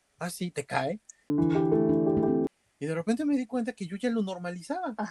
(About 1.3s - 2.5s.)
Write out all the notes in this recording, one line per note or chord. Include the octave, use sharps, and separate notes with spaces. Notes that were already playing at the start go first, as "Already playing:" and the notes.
Already playing: D3
E3
G4
A3 E4
E3 D4
G4
A3
C4 G4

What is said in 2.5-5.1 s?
Y de repente me di cuenta que yo ya lo normalizaba.